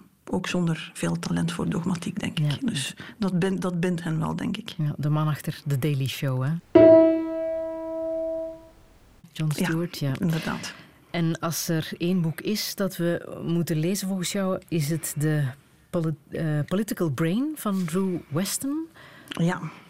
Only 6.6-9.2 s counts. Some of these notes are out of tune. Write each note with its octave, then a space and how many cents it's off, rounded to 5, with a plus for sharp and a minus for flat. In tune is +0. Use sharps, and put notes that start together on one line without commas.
E4 -30